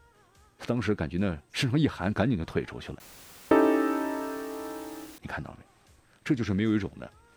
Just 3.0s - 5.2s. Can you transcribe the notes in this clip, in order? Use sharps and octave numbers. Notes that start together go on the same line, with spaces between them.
C#4 D#4 E4 G4 A4 D#5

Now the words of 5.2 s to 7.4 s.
你看到没？这就是没有一种的，